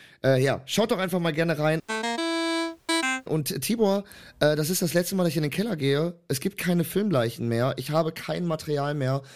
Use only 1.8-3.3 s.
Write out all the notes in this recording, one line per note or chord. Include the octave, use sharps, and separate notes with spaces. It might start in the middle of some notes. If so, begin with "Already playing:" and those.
A3
A#3
E4
E4
C4